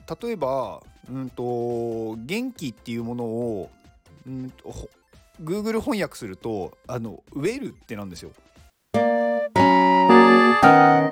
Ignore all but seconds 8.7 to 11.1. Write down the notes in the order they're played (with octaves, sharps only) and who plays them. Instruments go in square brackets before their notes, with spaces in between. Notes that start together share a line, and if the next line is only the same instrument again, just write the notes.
[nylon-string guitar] A#3 [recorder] D5
[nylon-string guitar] F#3 C#4 [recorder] A#5 [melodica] B5
[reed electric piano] A#3 F#4 [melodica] G#4 D5 A5
[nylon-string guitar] D#3 B3 C#4 [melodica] D#5 [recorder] F#5 [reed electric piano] G5 D#6 F6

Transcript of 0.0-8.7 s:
例えば、うんと元気っていうものをうんと Google 翻訳するとあのウェルってなんですよ。